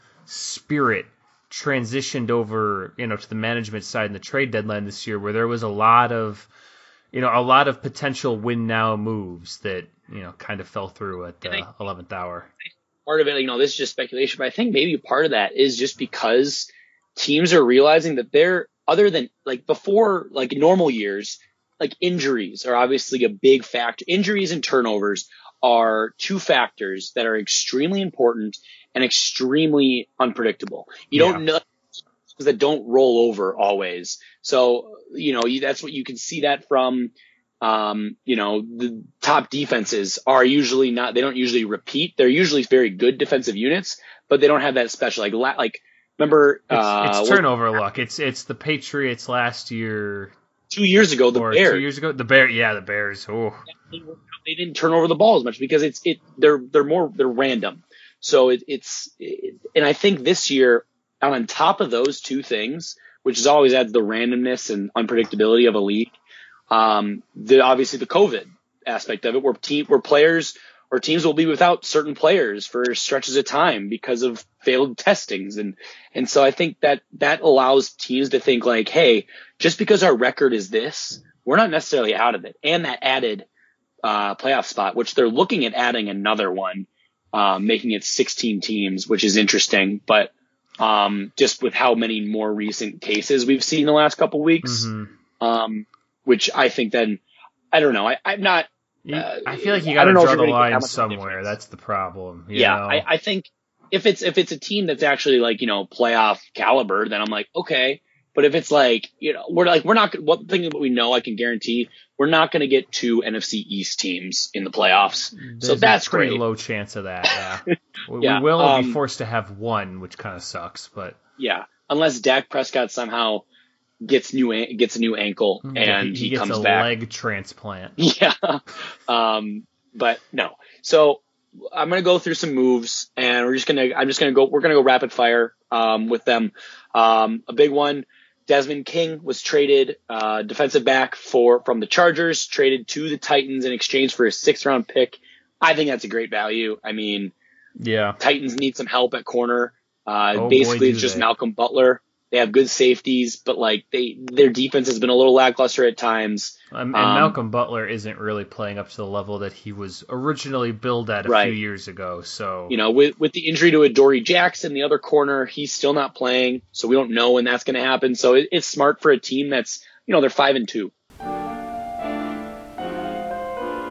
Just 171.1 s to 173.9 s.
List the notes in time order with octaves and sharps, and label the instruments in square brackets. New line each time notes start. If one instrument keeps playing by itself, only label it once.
[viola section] D3 F#3 A#3 D4 [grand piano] G5
[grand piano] F5
F5
[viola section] E3 A3 D4 F4 [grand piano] E5
[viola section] F3 G#3 C4 D#4 F#4 [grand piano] F#5
[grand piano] F#5
F5
C5
[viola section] A#3 D4 F4 G#4 [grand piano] B4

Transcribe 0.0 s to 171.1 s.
spirit transitioned over, you know, to the management side in the trade deadline this year, where there was a lot of you know, a lot of potential win now moves that, you know, kind of fell through at the 11th hour. part of it, you know, this is just speculation, but I think maybe part of that is just because teams are realizing that they're other than like before, like normal years, like injuries are obviously a big factor. Injuries and turnovers are two factors that are extremely important and extremely unpredictable. You Yeah. don't know that don't roll over always. So, you know, you, that's what you can see that from, um, you know, the top defenses are usually not, they don't usually repeat. They're usually very good defensive units, but they don't have that special, like, la- like, remember, It's, uh, it's what- turnover luck. It's it's the Patriots last year two years ago, the Bears. two years ago. The Bear, yeah, the Bears. Oh, they, they didn't turn over the ball as much because it's it they're they're more they're random. So it, it's it, and I think this year on top of those two things, which is always adds the randomness and unpredictability of a league. Um, the obviously the COVID aspect of it, where team where players or teams will be without certain players for stretches of time because of failed testings and and so I think that that allows teams to think like, hey, just because our record is this, we're not necessarily out of it. And that added uh, playoff spot, which they're looking at adding another one, um, making it 16 teams, which is interesting. But um, just with how many more recent cases we've seen in the last couple weeks, Mhm. um, which I think then I don't know. I, I'm not. Uh, I feel like you got to draw the that line a somewhere. That's the problem. you Yeah? I, I think if it's if it's a team that's actually like you know playoff caliber, then I'm like okay. But if it's like you know we're like we're not one thing that we know I can guarantee we're not going to get two NFC East teams in the playoffs. There's so that's a pretty great. low chance of that. Yeah, we, Yeah, we will be um, forced to have one, which kind of sucks. But Yeah, unless Dak Prescott somehow gets new gets a new ankle and he, he, comes a back. leg transplant. Yeah. Um, but no. So I'm gonna go through some moves, and we're just gonna I'm just gonna go we're gonna go rapid fire um, with them. Um, a big one. Desmond King was traded, uh, defensive back for from the Chargers, traded to the Titans in exchange for a sixth round pick. I think that's a great value. I mean, Yeah, Titans need some help at corner. Uh, Oh, basically, do it's just they. Malcolm Butler. They have good safeties, but like they their defense has been a little lackluster at times. um, and Um, Malcolm Butler isn't really playing up to the level that he was originally billed at a Right. few years ago. So You know, with with the injury to Adoree Jackson, the other corner, he's still not playing, so we don't know when that's going to happen. So it, it's smart for a team that's you know they're five and two.